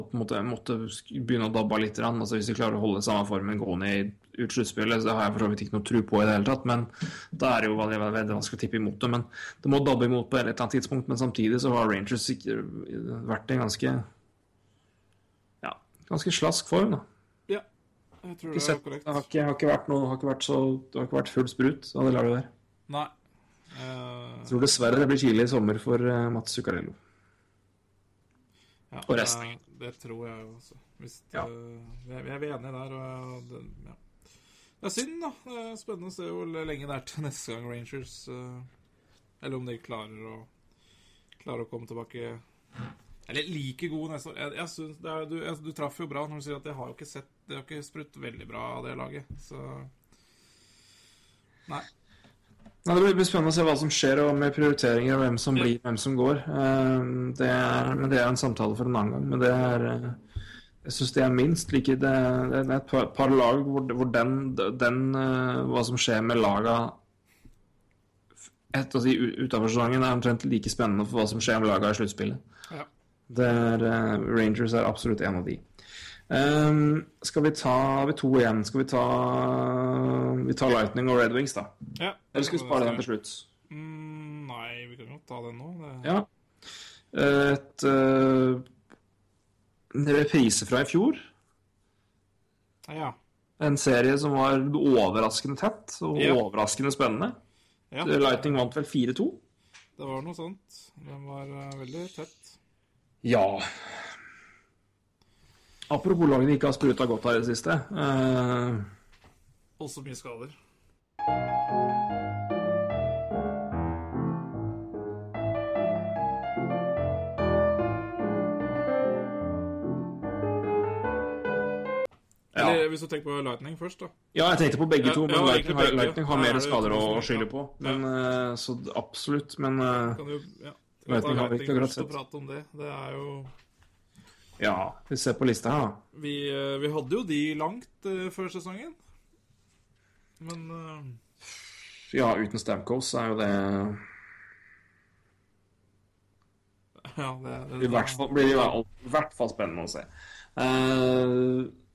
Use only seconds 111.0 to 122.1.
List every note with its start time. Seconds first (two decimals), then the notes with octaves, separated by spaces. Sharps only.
111.19 G#5
111.27 B1 F5
111.48 G#5
111.68 B2 G#3 G#5
111.89 G#5
112.09 G#1 F5
112.50 G#2 F3 D5
112.90 E1 E5
113.31 D2 D3 G#3 F5
113.72 E2
114.12 C3 E3 A3
114.53 A1
114.93 G#2 G#3
115.34 A1 E5
115.55 D5
115.75 G#2 F3 E5
115.95 E5
116.16 C2 G#5
116.43 F5
116.56 C3 F3 A3
116.70 D5
116.97 F1 E5
117.38 E2 B2 G#3 D5
117.79 A1 F4
118.19 A2 F3 G#3 D4
118.60 B1 D4
118.75 D4
118.87 C4
119.01 B2 G#3
119.15 D4
119.41 F2
119.82 C3 F3 A3
120.22 G#1 D4
120.42 G#4
120.63 G#2 G#3 G#4
120.83 A4
121.03 D2 B4
121.45 D3 G#3 B4
121.85 C5